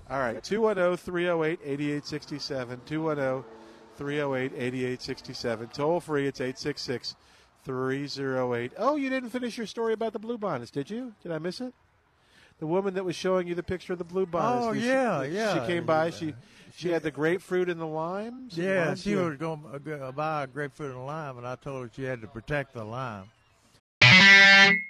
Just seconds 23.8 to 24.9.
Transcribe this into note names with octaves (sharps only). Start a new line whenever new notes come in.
B2
F#3
G3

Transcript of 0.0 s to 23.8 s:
All right. 210 308 8867. 210 308 8867. Toll free, it's 866 308. Oh, you didn't finish your story about the blue bonnets, did you? Did I miss it? The woman that was showing you the picture of the blue bonnets. Oh, she- yeah, she, came by. She she had the grapefruit and the limes. Yeah, Limes, she was going to buy a grapefruit and a lime, and I told her she had to protect the lime.